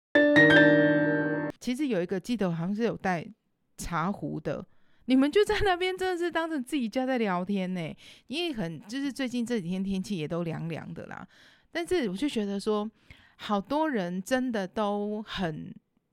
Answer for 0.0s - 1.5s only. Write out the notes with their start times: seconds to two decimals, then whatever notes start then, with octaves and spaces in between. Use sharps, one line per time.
0.15 D4 A6
0.36 D#3 A#6
0.50 G6
0.56 D4 A6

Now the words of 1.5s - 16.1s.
其实有一个记得好像是有带茶壶的。你们就在那边，真的是当成自己家在聊天呢。因为很就是最近这几天天气也都凉凉的啦。但是我就觉得说，好多人真的都很，